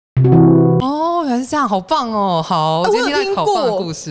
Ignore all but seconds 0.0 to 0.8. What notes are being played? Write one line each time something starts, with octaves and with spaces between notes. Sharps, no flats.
C3
F#4
E3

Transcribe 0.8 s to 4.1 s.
哦，原来是这样，好棒哦！好，啊我有听听到好棒的过故事，。